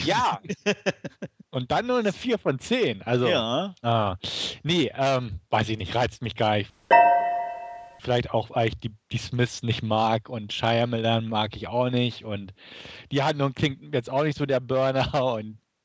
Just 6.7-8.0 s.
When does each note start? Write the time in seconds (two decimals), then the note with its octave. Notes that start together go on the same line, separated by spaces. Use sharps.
6.91 C#5 E5 F5 A#5